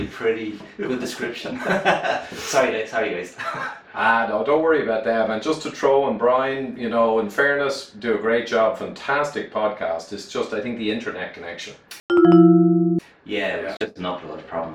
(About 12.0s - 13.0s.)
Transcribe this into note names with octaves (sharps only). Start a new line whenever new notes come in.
F4
E4
F3
E4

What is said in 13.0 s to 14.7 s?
yeah, it was just an upload problem.